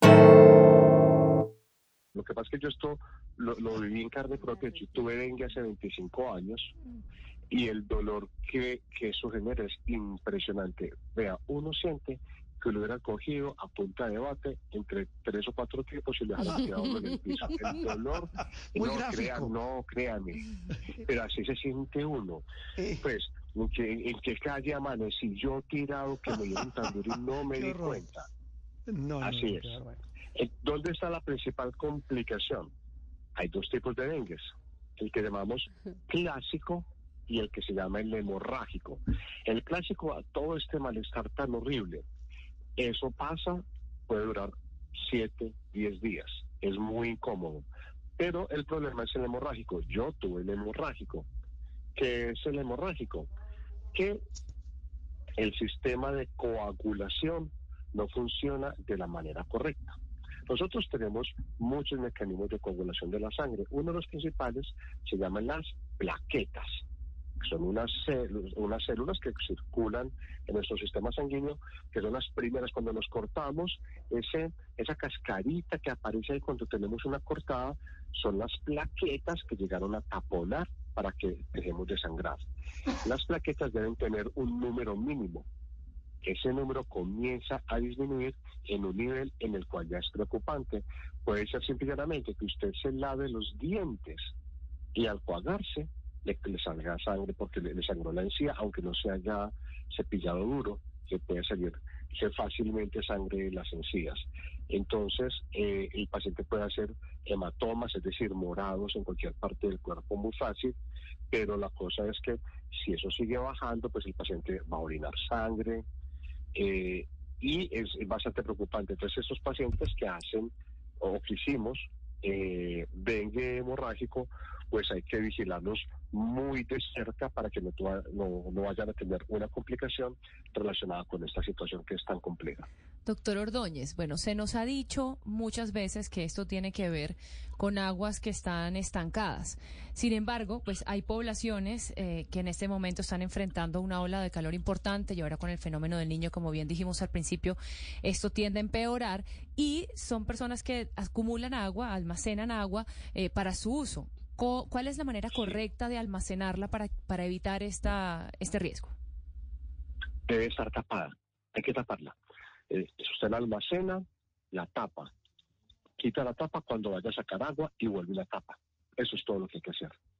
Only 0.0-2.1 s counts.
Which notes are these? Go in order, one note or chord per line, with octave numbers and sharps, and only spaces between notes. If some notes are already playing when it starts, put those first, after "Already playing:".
F#2 A2 D#3 A4 C5